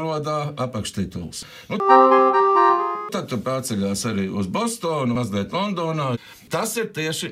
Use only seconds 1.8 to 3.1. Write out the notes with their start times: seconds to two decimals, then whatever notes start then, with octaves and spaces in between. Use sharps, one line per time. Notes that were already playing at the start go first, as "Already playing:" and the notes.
Already playing: G4
1.89 C4 G5 A#5
2.11 G4 G#5 C6
2.33 G4 G5 A#5
2.55 F4 G5 A#5
2.78 G#4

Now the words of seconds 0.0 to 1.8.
valodā apakštituls. Nu,